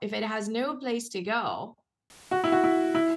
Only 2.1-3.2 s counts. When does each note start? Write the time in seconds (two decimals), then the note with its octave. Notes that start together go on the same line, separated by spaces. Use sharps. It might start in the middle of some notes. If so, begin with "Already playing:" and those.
2.31 F#4
2.44 E4
2.52 F#4
2.64 E4
2.95 E4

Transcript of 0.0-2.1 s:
If it has no place to go,